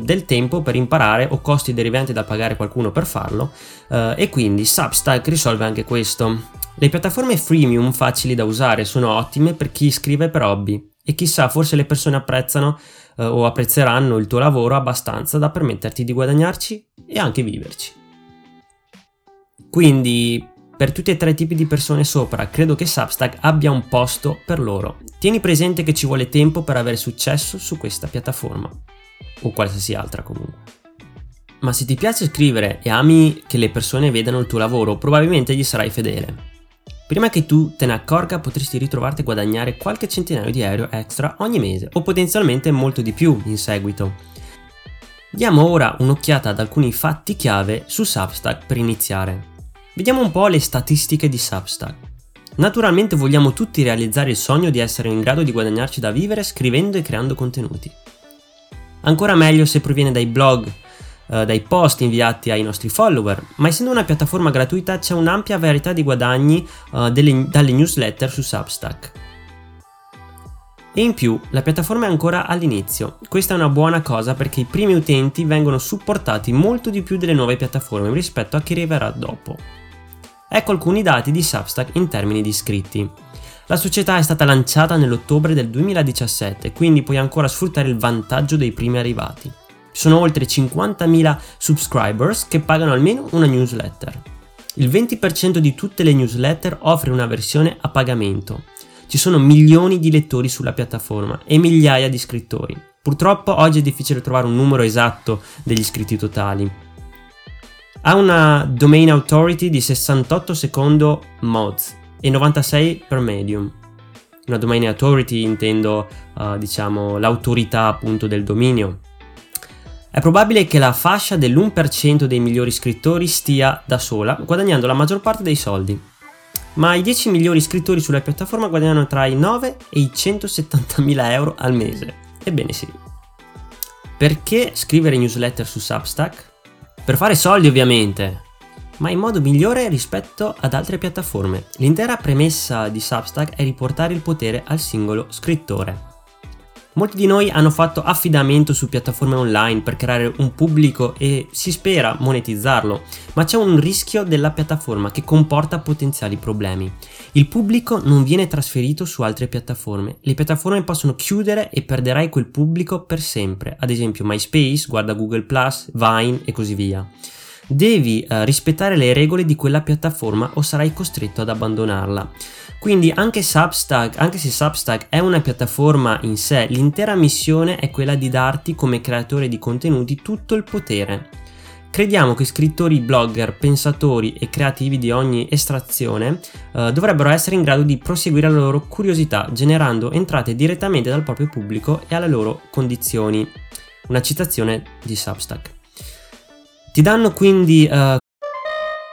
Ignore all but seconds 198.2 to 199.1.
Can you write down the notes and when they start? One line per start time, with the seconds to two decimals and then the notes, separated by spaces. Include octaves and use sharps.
198.43 D5
198.54 C6
198.65 D#5